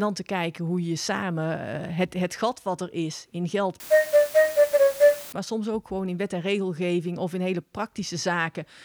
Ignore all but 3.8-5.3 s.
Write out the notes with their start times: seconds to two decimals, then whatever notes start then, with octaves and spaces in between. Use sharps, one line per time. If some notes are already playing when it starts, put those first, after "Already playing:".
3.91 D#5
4.13 D5
4.35 D#5
4.57 D5
4.73 D5
4.79 C#5
5.00 D5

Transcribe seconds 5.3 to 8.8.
maar soms ook gewoon in wet en regelgeving of in hele praktische zaken,